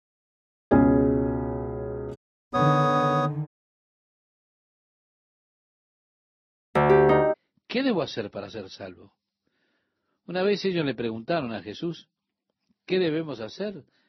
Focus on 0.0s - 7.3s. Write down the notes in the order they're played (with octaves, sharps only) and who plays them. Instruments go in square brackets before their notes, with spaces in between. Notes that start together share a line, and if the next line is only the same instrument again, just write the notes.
[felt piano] C#2 B2 C#4 G#4 G#5
[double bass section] D3 D#3 [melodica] B3 C#5 D#6
[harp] D2
G4
D#4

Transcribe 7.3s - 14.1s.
¿Qué debo hacer para ser salvo? Una vez ellos le preguntaron a Jesús, ¿qué debemos hacer